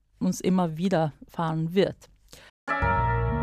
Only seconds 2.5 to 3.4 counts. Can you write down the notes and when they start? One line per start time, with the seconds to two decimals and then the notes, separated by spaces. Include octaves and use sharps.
2.68 C#4 D5 E5
2.82 C#2 G2 F#3 A#4
2.97 A#1
3.28 D2 A#3